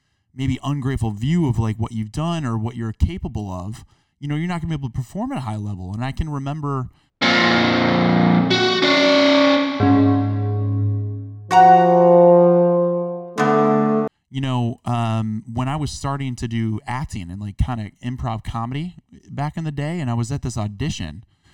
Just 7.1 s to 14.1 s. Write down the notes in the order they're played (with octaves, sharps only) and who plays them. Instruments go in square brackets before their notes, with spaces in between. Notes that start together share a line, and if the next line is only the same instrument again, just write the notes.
[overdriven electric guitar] F2 A#2
F#4
C#4 D5
[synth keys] G#2 C#4
[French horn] F3 [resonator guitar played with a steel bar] F#4 F#5 A#5
[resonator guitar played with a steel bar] D3 B3 [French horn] A3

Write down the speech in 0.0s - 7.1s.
maybe ungrateful view of like what you've done or what you're capable of, you know, you're not going to be able to perform at a high level. And I can remember,